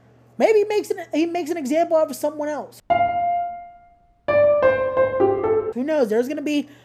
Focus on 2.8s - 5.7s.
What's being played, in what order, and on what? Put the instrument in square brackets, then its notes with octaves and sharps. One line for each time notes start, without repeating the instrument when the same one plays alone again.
[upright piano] F5
D5
C5
C5
G4
A4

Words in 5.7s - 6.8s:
Who knows? There's going to be